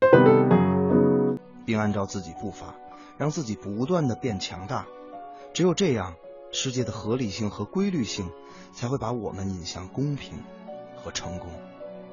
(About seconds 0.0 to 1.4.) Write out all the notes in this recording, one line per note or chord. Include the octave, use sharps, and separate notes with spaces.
C5
C3 D#3 G3 B3 B4
A4
F#2 C#3 F#3 G#4
C#3 F#3 B3 D#4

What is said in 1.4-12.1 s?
并按照自己步伐，让自己不断的变强大。只有这样，世界的合理性和规律性才会把我们引向公平和成功。